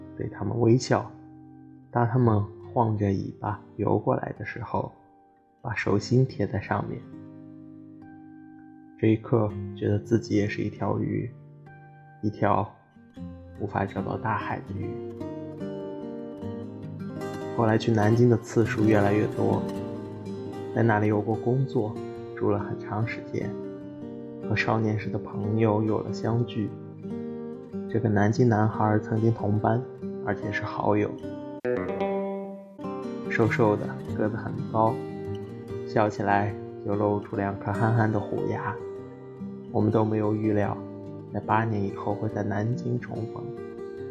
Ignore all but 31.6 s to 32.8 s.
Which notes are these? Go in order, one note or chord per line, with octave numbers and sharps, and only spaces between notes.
B2
F#2
G3
G3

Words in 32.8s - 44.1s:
瘦瘦的，个子很高，笑起来就露出两颗憨憨的虎牙。我们都没有预料。在八年以后会在南京重逢，